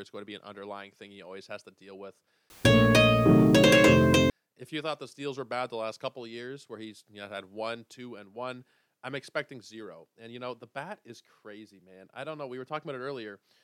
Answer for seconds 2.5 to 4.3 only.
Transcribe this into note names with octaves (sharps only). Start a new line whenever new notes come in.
A#1 A#2 A3 C#5
D#5
C3 D#3 F#3 A3
C#5
C5
C#5
F2 C3 D#3 A3 C5
C5